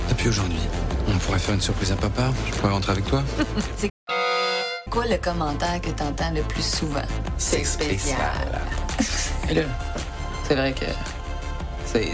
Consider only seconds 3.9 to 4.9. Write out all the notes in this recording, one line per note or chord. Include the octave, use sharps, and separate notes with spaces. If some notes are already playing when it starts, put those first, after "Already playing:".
B4 C#5 F5 F#5 D#6